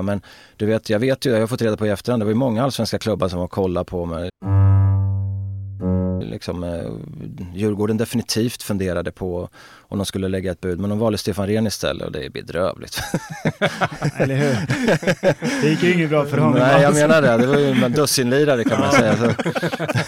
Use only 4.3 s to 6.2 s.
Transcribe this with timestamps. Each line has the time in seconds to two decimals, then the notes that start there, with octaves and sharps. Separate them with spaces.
4.44 G2
5.81 F#2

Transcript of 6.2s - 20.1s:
Liksom, eh, Djurgården definitivt funderade på om de skulle lägga ett bud, men de valde Stefan Rehn istället och det är bedrövligt. Eller hur? Det gick ju inget bra för honom. Nej, jag menar det. Det var ju en dussinlirare kan man säga.